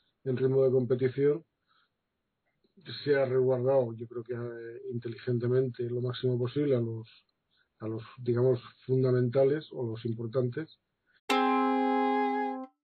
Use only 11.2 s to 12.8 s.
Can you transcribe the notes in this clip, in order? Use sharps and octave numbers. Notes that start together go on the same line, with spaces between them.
C4 G#4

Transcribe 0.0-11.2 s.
en ritmo de competición se ha resguardado yo creo que eh, inteligentemente lo máximo posible a los a los digamos fundamentales o los importantes